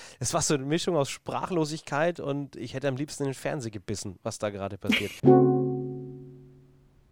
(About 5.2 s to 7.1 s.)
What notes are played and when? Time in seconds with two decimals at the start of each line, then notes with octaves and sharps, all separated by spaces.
5.23 C#3 A3 C4 F#4